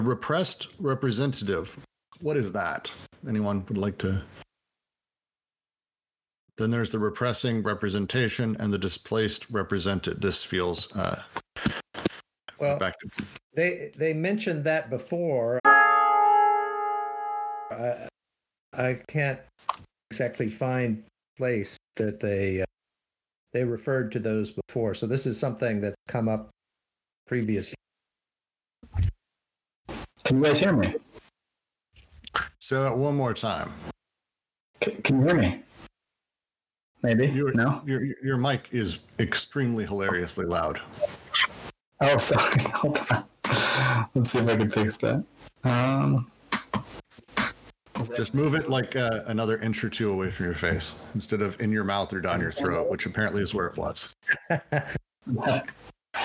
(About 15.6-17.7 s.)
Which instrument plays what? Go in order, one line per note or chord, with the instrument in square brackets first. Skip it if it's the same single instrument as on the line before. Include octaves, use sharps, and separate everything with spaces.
[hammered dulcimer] G#4 A4 F5